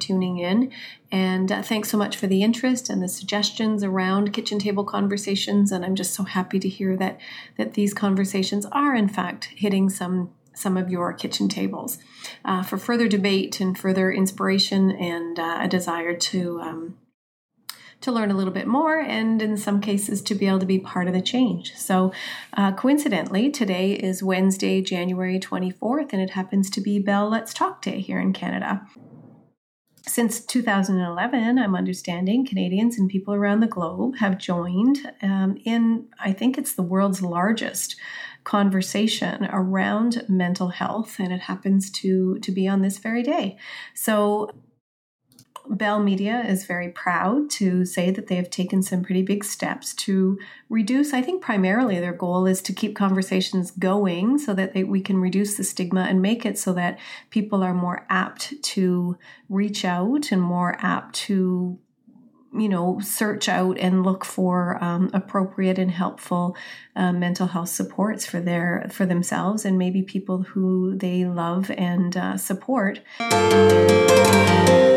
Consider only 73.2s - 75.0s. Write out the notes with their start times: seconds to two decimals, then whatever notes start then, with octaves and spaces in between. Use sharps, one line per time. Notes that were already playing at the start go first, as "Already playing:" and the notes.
Already playing: A#3
73.31 G2 F4 A4
73.51 G2
73.69 F3
73.89 A#3
74.08 G2 C5
74.17 A#4
74.25 A4
74.27 G2
74.33 G4 A#4
74.47 F3
74.67 C4